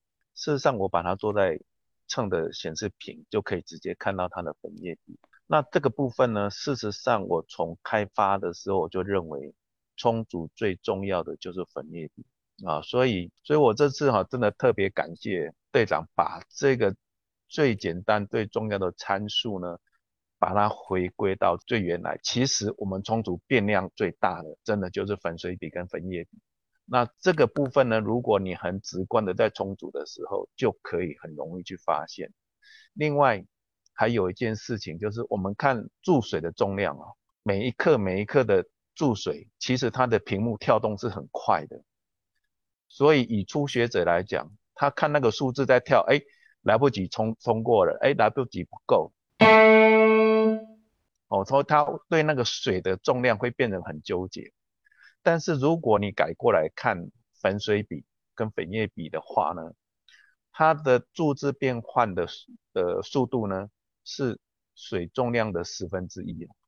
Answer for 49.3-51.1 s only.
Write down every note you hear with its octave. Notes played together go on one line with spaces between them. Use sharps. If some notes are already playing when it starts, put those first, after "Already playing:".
A3 E5